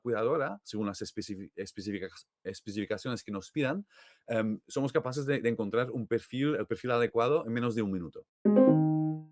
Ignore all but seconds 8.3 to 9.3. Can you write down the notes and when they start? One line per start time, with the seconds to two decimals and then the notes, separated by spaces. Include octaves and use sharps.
8.45 G#3
8.56 C4
8.67 D#3